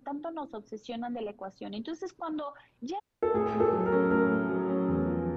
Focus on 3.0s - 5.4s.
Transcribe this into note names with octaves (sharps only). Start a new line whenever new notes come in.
A4
A2 G#4
A3
A4
F#3
A#4
C#4
A2 A#4
A3
F#3
C#4
E2
F3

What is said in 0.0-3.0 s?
tanto nos obsesionan de la ecuación. Entonces, cuando ya